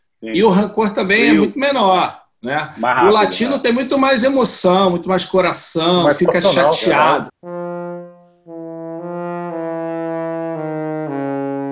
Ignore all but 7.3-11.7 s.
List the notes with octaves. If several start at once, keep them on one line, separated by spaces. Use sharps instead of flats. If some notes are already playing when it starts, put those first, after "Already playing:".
F3
E3
F3
E3
D#3
C#3